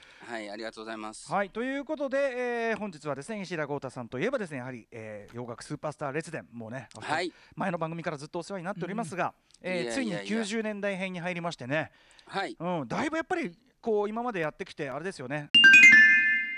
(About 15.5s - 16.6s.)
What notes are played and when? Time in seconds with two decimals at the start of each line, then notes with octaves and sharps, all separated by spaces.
15.54 F7
15.64 G6
15.73 D#7
15.83 C7
15.92 A6